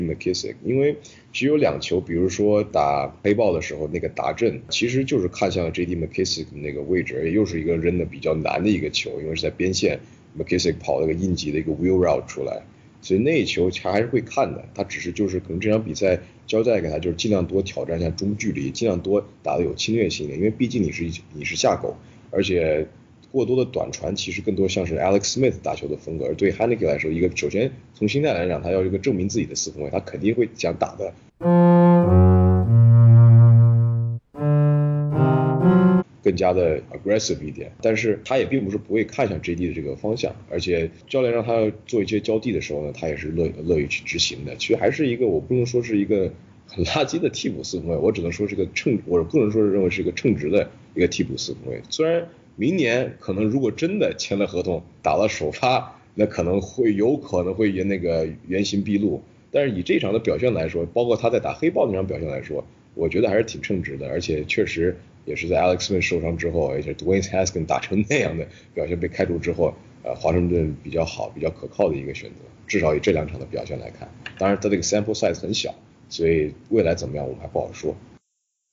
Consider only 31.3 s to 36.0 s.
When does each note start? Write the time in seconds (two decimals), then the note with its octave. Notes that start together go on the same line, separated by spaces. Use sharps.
31.44 F3
32.07 F#2
32.68 A#2
34.36 D3
35.12 C3 D#3
35.61 F3 F#3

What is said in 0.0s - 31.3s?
McKissick，因为 只有两球，比如说打黑豹的时候那个达阵，其实就是看向了 J.D. McKissick 那个位置，而且又是一个扔的比较难的一个球，因为是在边线，McKissick 跑了个应急的一个 wheel route 出来，所以那一球他还是会看的。他只是就是可能这场比赛交代给他就是尽量多挑战一下中距离，尽量多打的有侵略性的，因为毕竟你是你是下狗。而且 过多的短传其实更多像是 Alex Smith 打球的风格，而对 Haneke 来说，一个首先从心态来讲，他要一个证明自己的四分卫，他肯定会想打的